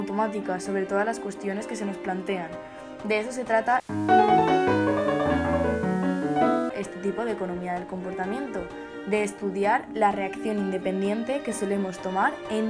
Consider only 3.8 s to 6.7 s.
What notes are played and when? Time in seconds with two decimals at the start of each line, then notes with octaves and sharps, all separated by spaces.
3.89 G#2
4.09 A3 F#4 F#5
4.18 G#4 G#5
4.28 E3 F#4 F#5
4.38 A4 A5
4.47 C#4 F#4 F#5
4.67 G#2 B4
4.87 G#3 C#5
4.97 D5
5.06 D3 C#5
5.20 D5
5.25 E2 C#4 C#5
5.44 E2
5.53 C#5
5.64 A3 B4
5.83 F#3
6.03 C#4
6.22 D3
6.36 F#5
6.41 B3 E4 E5